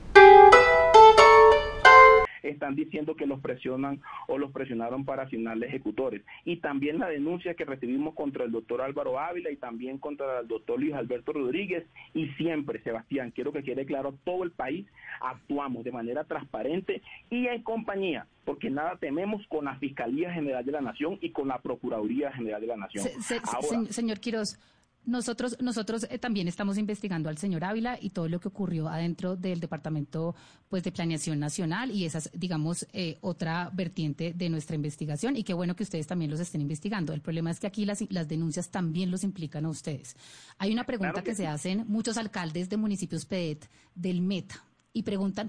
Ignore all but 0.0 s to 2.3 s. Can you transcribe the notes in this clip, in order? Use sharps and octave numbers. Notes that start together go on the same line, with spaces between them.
G4 G#4 D6
B4 E5 E6
A4
A4 D5 A#5 C#6
D5
A4 C5 F#5 C6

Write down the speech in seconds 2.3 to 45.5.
están diciendo que los presionan o los presionaron para asignar ejecutores. Y también la denuncia que recibimos contra el doctor Álvaro Ávila y también contra el doctor Luis Alberto Rodríguez. Y siempre, Sebastián, quiero que quede claro, todo el país actuamos de manera transparente y en compañía porque nada tememos con la Fiscalía General de la Nación y con la Procuraduría General de la Nación. señor Quiroz, nosotros, nosotros eh, también estamos investigando al señor Ávila y todo lo que ocurrió adentro del Departamento pues, de Planeación Nacional y esa es, digamos, eh, otra vertiente de nuestra investigación y qué bueno que ustedes también los estén investigando. El problema es que aquí las, las denuncias también los implican a ustedes. Hay una pregunta que, se hacen muchos alcaldes de municipios PEDET del META y preguntan